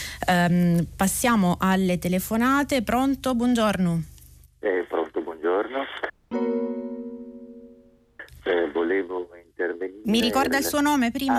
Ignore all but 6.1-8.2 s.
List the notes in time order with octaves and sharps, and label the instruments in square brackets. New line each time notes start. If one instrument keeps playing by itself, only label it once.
[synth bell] A#3 B3 F#4 A#4 C#5